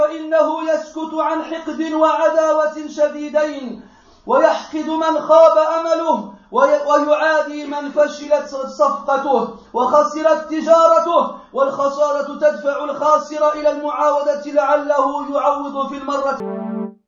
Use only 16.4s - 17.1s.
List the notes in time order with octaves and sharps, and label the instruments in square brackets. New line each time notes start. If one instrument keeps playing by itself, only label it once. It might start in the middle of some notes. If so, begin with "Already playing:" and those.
Already playing: [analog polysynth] G3 A3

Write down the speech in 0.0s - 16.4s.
فإنه يسكت عن حقد وعداوة شديدين. ويحقد من خاب أمله ويعادي من فشلت صفقته وخسرت تجارته والخسارة تدفع الخاسر إلى المعاودة لعله يعوض في المرة